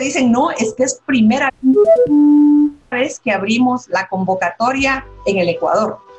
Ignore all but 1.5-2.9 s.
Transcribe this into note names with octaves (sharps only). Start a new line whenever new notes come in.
C4
G#4
E5
B4
D4